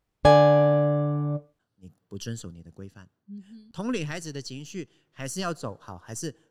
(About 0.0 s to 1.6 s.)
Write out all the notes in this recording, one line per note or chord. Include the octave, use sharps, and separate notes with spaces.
D3 D5 G#5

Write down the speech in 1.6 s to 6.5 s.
你不遵守你的规范。嗯哼同理孩子的情绪还是要走好，还是